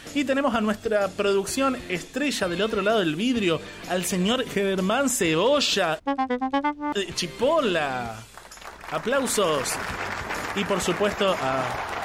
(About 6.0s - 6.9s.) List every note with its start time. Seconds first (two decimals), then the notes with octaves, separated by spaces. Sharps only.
6.07 C#4
6.18 C4
6.30 B3
6.41 C4
6.53 C#4
6.64 D4
6.75 D4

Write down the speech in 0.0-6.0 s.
Y tenemos a nuestra producción estrella del otro lado del vidrio, al señor Germán Cebolla,